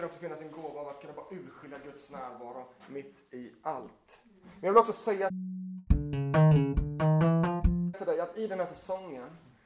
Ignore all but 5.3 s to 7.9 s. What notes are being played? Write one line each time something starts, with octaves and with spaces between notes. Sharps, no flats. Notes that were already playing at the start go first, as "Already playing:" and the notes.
Already playing: F#3
D3
C#3
D#3
D3
C#3
D3
D#3
E3
F3
F3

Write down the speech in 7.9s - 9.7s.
till dig att i den här säsongen